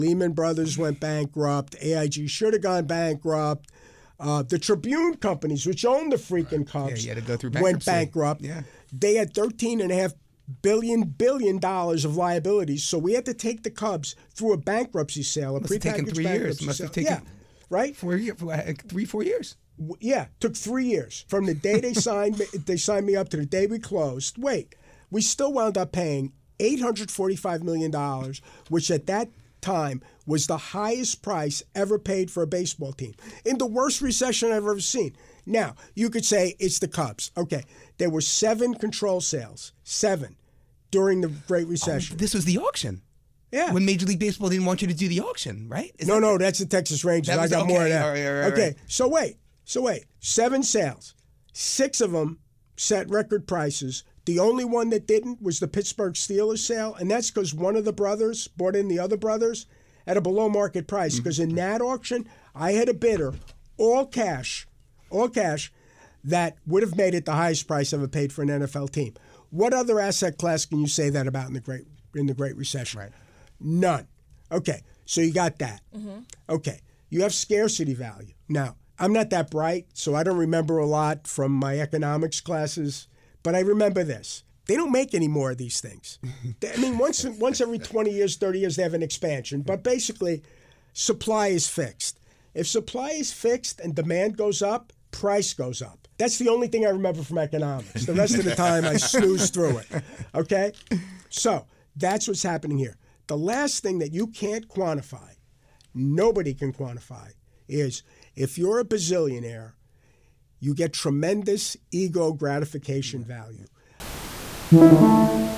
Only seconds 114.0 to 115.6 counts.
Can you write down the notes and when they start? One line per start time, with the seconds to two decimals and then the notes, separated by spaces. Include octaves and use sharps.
114.71 E3
114.81 E4
114.91 D#3
115.01 A3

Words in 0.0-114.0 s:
Lehman Brothers went bankrupt. AIG should have gone bankrupt. Uh, the Tribune companies, which owned the freaking Cubs, yeah, you had to go through went bankrupt. Yeah. They had thirteen and a half billion billion dollars of liabilities, so we had to take the Cubs through a bankruptcy sale, a Must have taken three years. Must have taken- yeah, right. Four year, uh, three, four years. Yeah, took three years from the day they signed me, they signed me up to the day we closed. Wait, we still wound up paying eight hundred forty-five million dollars, which at that time was the highest price ever paid for a baseball team in the worst recession I've ever seen. Now you could say it's the Cubs. Okay, there were seven control sales, seven during the Great Recession. This was the auction. yeah. When Major League Baseball didn't want you to do the auction, right? Is No, that- no, that's the Texas Rangers. That I was- got more of okay, that. right, okay, so wait, so wait. Seven sales, six of them set record prices. The only one that didn't was the Pittsburgh Steelers sale, and that's because one of the brothers bought in the other brothers at a below market price. Mm-hmm. Because in that auction, I had a bidder, all cash, all cash, that would have made it the highest price ever paid for an NFL team. What other asset class can you say that about in the Great in the Great Recession? Right. None. Okay, so you got that. Mm-hmm. Okay, you have scarcity value. Now, I'm not that bright, so I don't remember a lot from my economics classes, but I remember this. They don't make any more of these things. I mean, once once every 20 years, 30 years, they have an expansion, but basically, supply is fixed. If supply is fixed and demand goes up, price goes up. That's the only thing I remember from economics. The rest of the time, I snooze through it. Okay? So that's what's happening here. The last thing that you can't quantify, nobody can quantify, is if you're a bazillionaire, you get tremendous ego gratification value.